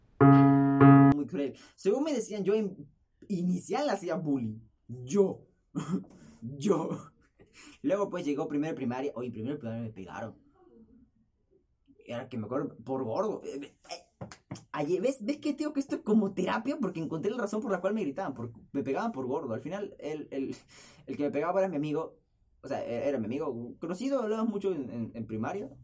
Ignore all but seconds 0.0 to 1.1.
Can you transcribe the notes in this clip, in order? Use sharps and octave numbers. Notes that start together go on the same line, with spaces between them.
C#3
C#3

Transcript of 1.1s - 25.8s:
muy cruel. Según me decían, yo en inicial hacía bullying. Yo. yo. Luego pues llegó primero primaria. Oye, primero primaria me pegaron. Era que me acuerdo por gordo. Eh, eh, ¿ves, ¿Ves que tengo que esto es como terapia? Porque encontré la razón por la cual me gritaban, me pegaban por gordo. Al final, el, el, el que me pegaba era mi amigo, o sea, e-, era mi amigo conocido, hablábamos mucho en, primaria.